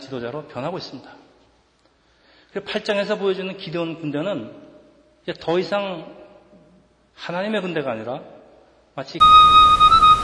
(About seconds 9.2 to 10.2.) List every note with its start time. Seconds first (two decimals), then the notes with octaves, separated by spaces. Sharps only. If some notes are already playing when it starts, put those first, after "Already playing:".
Already playing: D#6
9.79 D#6
9.90 E6
10.01 D#6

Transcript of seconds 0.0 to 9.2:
지도자로 변하고 있습니다. 8장에서 보여주는 기도원 군대는 더 이상 하나님의 군대가 아니라 마치